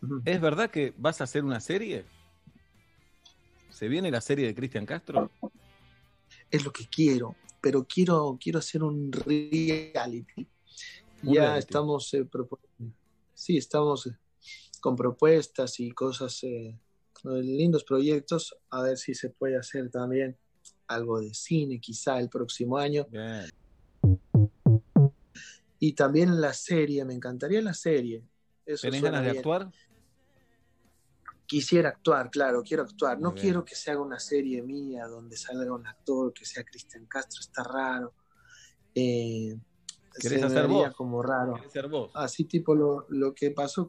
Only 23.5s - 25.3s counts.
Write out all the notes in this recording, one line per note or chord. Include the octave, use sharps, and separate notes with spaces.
F#2
G#2
A2
C#3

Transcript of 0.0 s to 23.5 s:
¿Es verdad que vas a hacer una serie? ¿Se viene la serie de Cristian Castro? Es lo que quiero, pero quiero, quiero hacer un reality. ya estamos eh, proponiendo. Sí, estamos con propuestas y cosas, eh, lindos proyectos, a ver si se puede hacer también algo de cine quizá el próximo año.